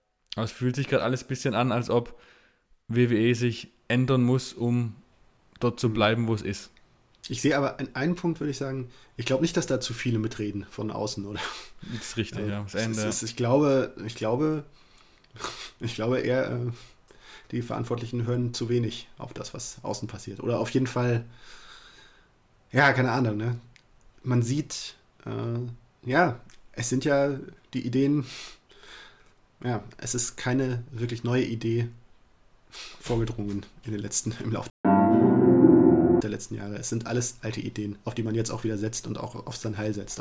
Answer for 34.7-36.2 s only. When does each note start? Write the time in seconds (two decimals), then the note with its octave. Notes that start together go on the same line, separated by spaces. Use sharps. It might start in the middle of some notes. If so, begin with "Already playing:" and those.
34.85 G2
34.97 A2
35.08 B2
35.21 C2 C3
35.41 F2 F3
35.62 E2 E3
35.83 F2 F3
36.04 F3